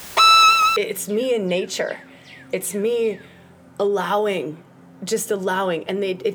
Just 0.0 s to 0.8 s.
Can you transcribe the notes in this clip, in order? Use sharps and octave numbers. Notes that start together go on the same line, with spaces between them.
E6